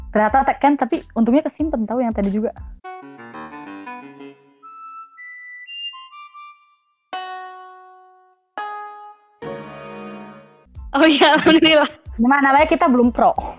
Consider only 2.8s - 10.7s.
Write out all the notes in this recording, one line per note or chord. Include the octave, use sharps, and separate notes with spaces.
F#4
C#3
A#2
D#2
D3
G2
B3
C#3
C#3
E6
B6
F7
C6
D6
D6
F#4
G#4
D2 D3 G#3 D#4 A#4 C#5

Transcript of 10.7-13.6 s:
oh iya alhamdulillah. Gimana? Namanya kita belum pro.